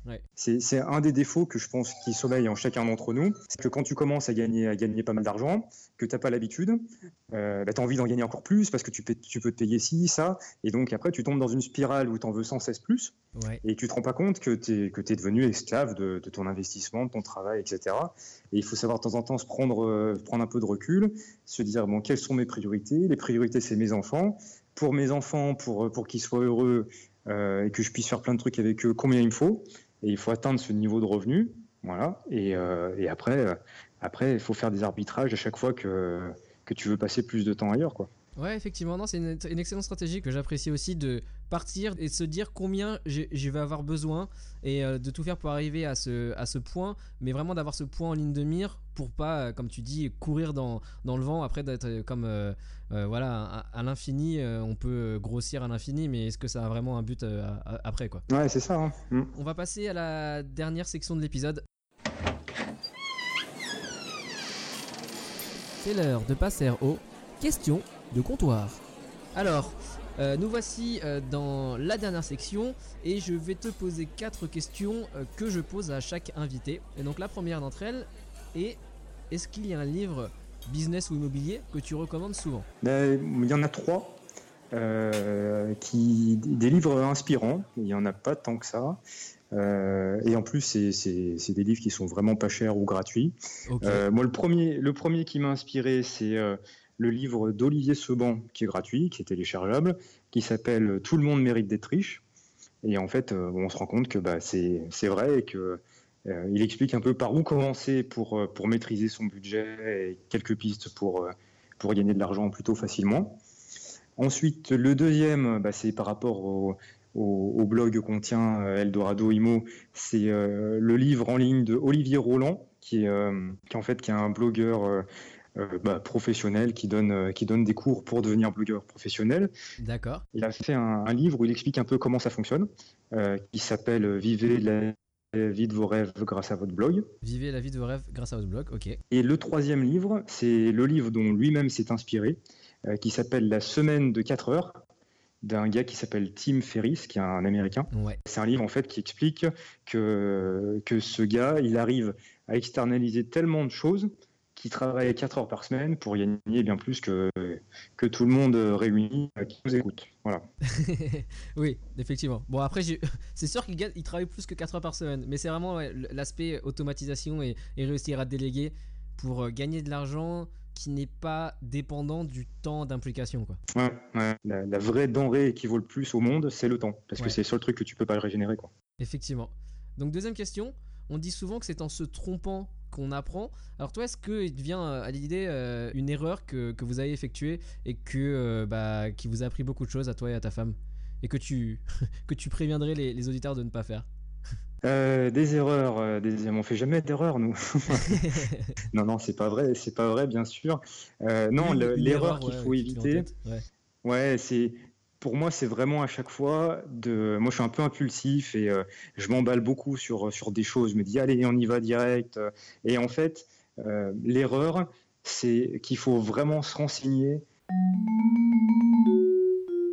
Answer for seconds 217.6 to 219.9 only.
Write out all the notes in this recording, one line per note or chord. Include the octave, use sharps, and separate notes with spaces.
F#3
A3
A3
A#3
A#3
A3
A#3
A#3
A3
F#4
F4